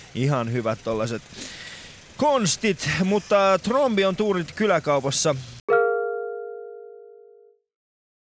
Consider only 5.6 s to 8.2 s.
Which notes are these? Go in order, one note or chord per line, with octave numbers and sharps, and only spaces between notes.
G#4 A#4 F5 F6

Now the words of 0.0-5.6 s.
ihan hyvät tollaset konstit. Mutta Trombi on tuurit kyläkaupassa